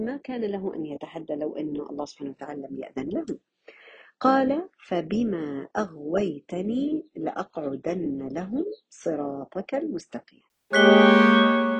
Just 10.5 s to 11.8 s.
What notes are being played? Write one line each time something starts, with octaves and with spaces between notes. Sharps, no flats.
G#3 A#3 G4 C#5 F#6 B6 G7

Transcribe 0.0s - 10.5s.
ما كان له أن يتحدى لو انه الله سبحانه وتعالى لم يأذن له. قال فبما أغويتني لأقعدن لهم صراطك المستقيم.